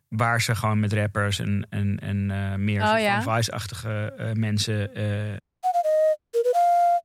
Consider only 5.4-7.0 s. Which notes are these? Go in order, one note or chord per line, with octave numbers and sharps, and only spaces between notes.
F#5
F5
D#5
A#4
B4
F5